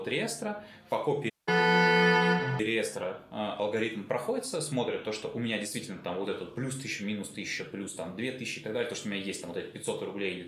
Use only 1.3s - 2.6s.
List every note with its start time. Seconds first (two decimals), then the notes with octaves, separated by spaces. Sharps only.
1.48 F3 B3 A4
2.38 C3